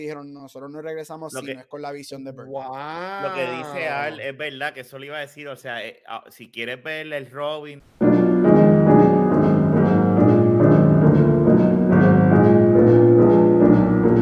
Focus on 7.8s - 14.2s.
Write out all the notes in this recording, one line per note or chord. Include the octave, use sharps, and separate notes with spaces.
B2 F#3 D4 F4
F2 D#3 G#3
B2 F#3 D4 G#4
G#1 F#2 D#3 G#3
G#2 F#3 A#3
A#2 G#3 D4
G#1 F#2 D#3 G#3 D4
D2 D3 F3 A#3
B2 F#3 A#3 D#4
G#1 G#2 F#3
A#2 G#3 D#4
A#1 A#2 F3 B3 F4
A#1 A#2 G#3 B3
B1 A#2 F#3 A#3 D4
A#2 F#3 A#3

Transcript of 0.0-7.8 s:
dijeron, nosotros no regresamos si no es con la visión de Burton. Lo que dice Al es verdad, que eso le iba a decir, o sea, eh, ah, si quieres ver el Robin